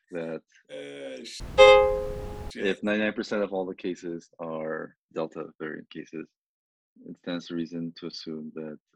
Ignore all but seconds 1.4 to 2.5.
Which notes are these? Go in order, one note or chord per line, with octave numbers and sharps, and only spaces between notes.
G#4 C5